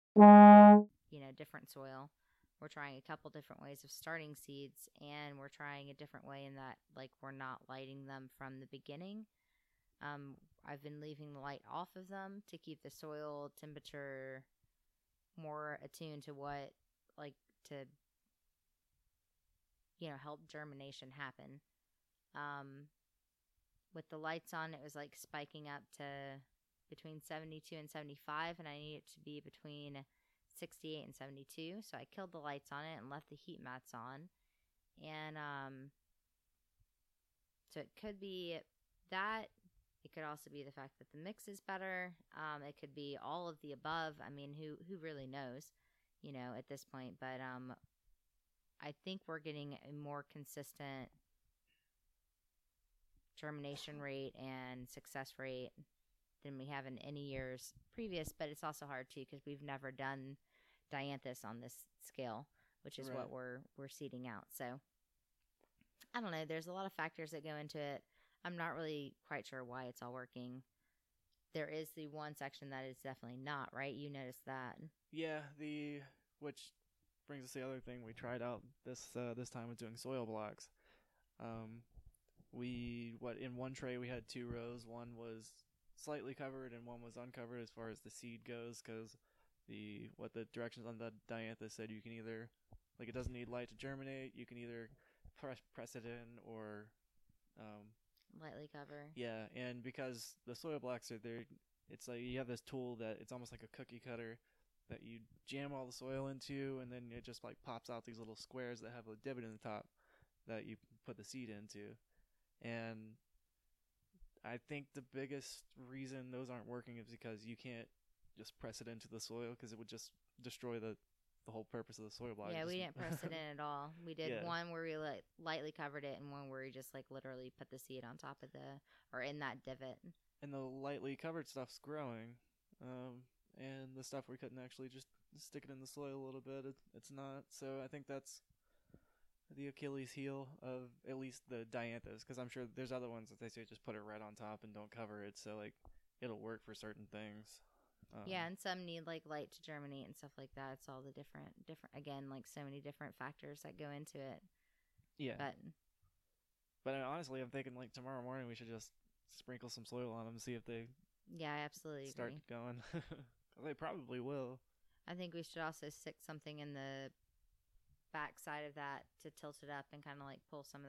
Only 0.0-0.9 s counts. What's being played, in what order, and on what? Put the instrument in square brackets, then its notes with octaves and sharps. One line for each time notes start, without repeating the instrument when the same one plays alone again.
[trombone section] G#3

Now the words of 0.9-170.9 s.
you know different soil we're trying a couple different ways of starting seeds and we're trying a different way in that like we're not lighting them from the beginning. Um i've been leaving the light off of them to keep the soil temperature more attuned to what like to you know help germination happen. Um with the lights on it was like spiking up to between 72 and 75 and i need it to be between 68 and 72 so i killed the lights on it and left the heat mats on. And um so it could be that. It could also be the fact that the mix is better. Um it could be all of the above. I mean who who really knows you know at this point. But um i think we're getting a more consistent germination rate and success rate than we have in any years previous but it's also hard too because we've never done dianthus on this scale which is Right. what we're we're seeding out so i don't know there's a lot of factors that go into it i'm not really quite sure why it's all working there is the one section that is definitely not right you noticed that yeah. The which brings us to the other thing we tried out this uh, this time was doing soil blocks. Um, we what in one tray we had two rows. One was slightly covered and one was uncovered as far as the seed goes because the what the directions on the dianthus said you can either like it doesn't need light to germinate. You can either press press it in or um, lightly cover Yeah, and because the soil blocks are there, it's like you have this tool that it's almost like a cookie cutter that you jam all the soil into, and then it just like pops out these little squares that have a divot in the top that you put the seed into. And I think the biggest reason those aren't working is because you can't just press it into the soil because it would just destroy the the whole purpose of the soil block. yeah we didn't press it in at all we did Yeah. one where we like lightly covered it and one where we just like literally put the seed on top of the or in that divot and the lightly covered stuff's growing, um, and the stuff we couldn't actually just stick it in the soil a little bit. It, it's not. So I think that's the Achilles heel of at least the dianthus, because I'm sure there's other ones that they say just put it right on top and don't cover it. So like it'll work for certain things. Um, yeah, and some need like light to germinate and stuff like that. It's all the different, different again, like so many different factors that go into it. yeah. But But uh, honestly, I'm thinking like tomorrow morning we should just sprinkle some soil on them, see if they yeah, I absolutely start agree. going. they probably will. I think we should also stick something in the back side of that to tilt it up and kind of like pull some of